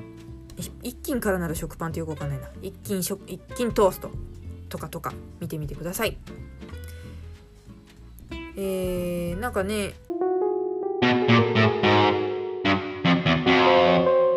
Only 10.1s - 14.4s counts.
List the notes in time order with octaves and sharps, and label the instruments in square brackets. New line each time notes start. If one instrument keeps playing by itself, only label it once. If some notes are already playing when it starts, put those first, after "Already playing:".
Already playing: [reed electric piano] E4 F4
F#4
G#4
G4
[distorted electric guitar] B2 [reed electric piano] F#4
[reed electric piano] G#4
[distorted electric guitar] A#2
[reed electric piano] A#4
A4
[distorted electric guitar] A2
[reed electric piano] G#4
[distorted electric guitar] G#2 [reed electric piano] F#4
[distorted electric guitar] G2
F2
E2
[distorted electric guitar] F2 [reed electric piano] F#4
[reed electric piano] C5
C#5
C5